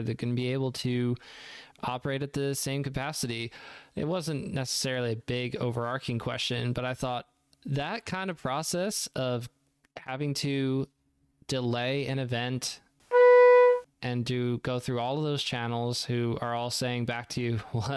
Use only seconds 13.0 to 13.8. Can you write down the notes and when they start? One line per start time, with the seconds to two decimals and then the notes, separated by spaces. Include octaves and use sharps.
13.13 B4